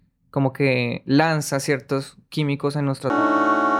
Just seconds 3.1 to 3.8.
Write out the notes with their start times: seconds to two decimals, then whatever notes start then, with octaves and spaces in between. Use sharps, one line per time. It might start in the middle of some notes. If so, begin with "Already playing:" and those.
Already playing: A3 C#4 D4 E4 F#4
3.18 D#4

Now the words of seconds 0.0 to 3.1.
como que lanza ciertos químicos en